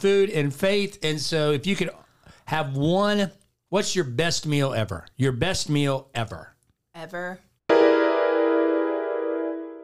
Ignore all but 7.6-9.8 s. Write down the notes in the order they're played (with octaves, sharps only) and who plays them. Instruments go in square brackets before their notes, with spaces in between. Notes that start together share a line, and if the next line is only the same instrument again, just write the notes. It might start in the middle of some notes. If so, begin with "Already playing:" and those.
[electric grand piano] E4 G4 G#4 A#4 B4 D5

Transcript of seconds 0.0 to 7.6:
food and faith. And so, if you could have one, what's your best meal ever? Your best meal ever. Ever.